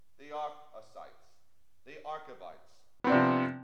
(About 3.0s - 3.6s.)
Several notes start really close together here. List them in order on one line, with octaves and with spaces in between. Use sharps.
B3 C4 D4 C3 F3